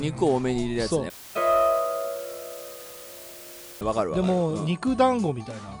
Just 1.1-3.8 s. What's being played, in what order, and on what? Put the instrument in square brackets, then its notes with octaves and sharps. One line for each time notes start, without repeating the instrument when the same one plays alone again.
[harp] F4 B4 C#5 D#5 E5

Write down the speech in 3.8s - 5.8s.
わかるわかる。でも、うん肉団子みたいな